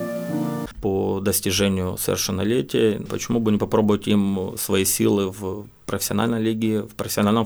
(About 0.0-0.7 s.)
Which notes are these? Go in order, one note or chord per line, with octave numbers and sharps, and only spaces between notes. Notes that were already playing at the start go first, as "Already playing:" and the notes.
Already playing: A#2 F3 C4 D5
D3 A#3 D4